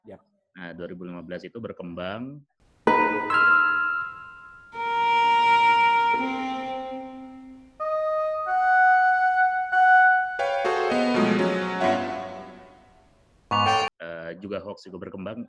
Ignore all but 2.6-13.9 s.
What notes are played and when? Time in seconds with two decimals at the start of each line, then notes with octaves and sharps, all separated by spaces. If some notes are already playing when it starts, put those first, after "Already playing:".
2.87 D#4 B4 A#5 F#6
3.30 C6 E6 F6 G#6
4.78 A#4
6.17 C4
7.80 D#5
8.48 F#5
9.72 F#5
10.39 B4 C#5 F5 G5
10.65 F#4 G#4 A4 C5
10.90 B3 D#5
11.14 B2 F3 F#3 G#3 A3
11.39 F#3 C#4
11.80 G2 B3 F4 C#5 E5 F#5
13.51 G#2 B3 C#6 D6 F7
13.66 A4 C#5 F5 G5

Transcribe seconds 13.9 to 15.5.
uh, juga hoax juga berkembang.